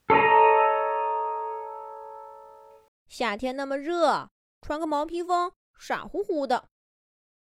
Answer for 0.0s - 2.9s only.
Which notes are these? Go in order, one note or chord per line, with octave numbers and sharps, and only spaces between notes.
A4 C#5 D#5 A#5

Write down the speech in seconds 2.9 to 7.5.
夏天那么热，穿个毛披风傻乎乎的。